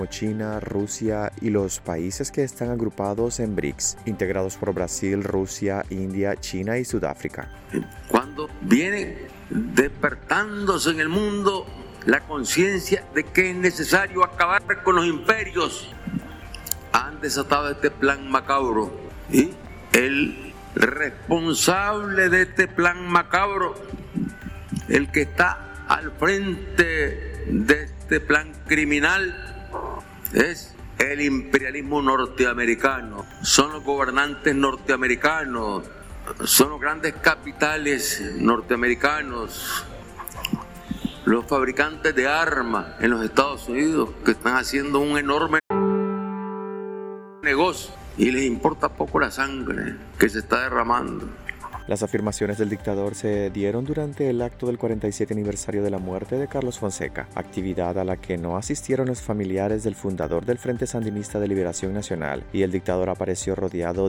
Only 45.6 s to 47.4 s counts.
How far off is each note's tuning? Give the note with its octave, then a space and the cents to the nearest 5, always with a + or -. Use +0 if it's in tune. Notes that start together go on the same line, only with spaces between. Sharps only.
G3 +0 A4 -10